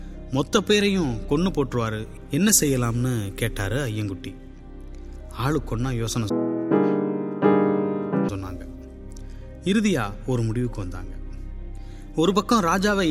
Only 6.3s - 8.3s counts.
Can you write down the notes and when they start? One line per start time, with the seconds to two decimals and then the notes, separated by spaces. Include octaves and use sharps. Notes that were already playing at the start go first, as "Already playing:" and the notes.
Already playing: B2 G#3 B3 E4
6.70 D3 G3 A#3 D#4 G#4
7.42 D3 G3 A#3 D#4 G#4
8.12 C#3 E3 G3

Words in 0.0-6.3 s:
மொத்த பேரையும் கொன்று போட்டுருவாரு. என்ன செய்யலாம்னு கேட்டாரு ஐயங்குட்டி. ஆளுக்கொன்னா யோசனை